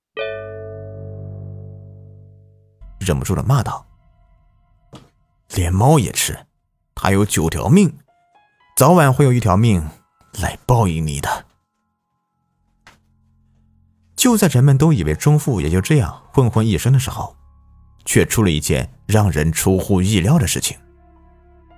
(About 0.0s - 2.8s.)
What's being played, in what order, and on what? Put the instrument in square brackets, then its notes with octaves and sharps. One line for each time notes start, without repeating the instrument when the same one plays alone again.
[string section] G1 [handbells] A4 C#5 E5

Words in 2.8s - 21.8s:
忍不住的骂道：“连猫也吃，它有九条命，早晚会有一条命来报应你的。”就在人们都以为钟父也就这样混混一生的时候，却出了一件让人出乎意料的事情。